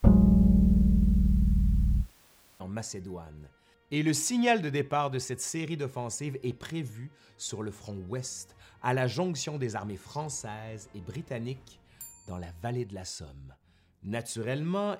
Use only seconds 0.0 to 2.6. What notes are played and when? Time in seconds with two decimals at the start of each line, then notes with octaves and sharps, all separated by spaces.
0.04 D1 A1 F#3 G#3